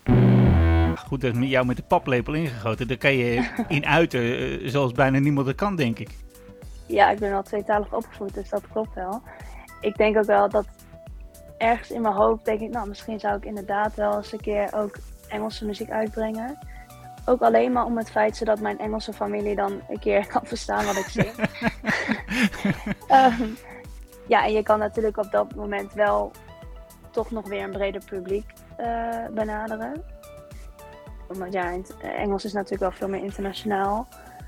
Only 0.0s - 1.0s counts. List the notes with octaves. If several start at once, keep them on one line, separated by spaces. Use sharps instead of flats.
B2 G3
E2